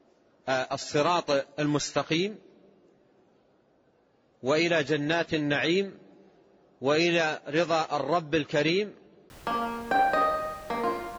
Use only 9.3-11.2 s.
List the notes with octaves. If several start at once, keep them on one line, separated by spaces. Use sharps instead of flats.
A#3
G5
D#5
A#3
F4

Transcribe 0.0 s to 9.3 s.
الصراط المستقيم وإلى جنات النعيم وإلى رضا الرب الكريم